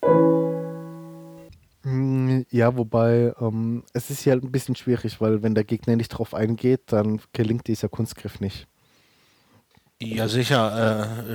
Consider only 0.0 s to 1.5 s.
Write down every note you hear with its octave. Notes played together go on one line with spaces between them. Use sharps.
E3 C#4 B4